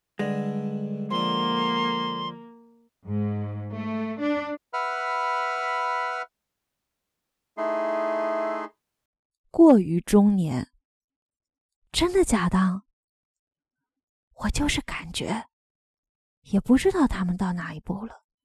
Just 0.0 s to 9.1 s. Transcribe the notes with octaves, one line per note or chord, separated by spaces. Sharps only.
G2 D3 G#3
F2 D3 A#3 C6
G#2
A3
D4
B4 E5 F#5 B5 F6
A3 D#4 E4 G#4 C6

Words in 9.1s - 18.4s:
过于中年。”真的假的？我就是感觉，也不知道他们到哪一步了，